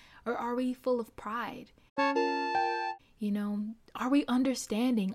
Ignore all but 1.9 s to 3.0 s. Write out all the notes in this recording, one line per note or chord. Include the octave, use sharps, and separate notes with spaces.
C#4 C#5 A5
F4 A#4 A5
G5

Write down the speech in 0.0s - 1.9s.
or are we full of pride?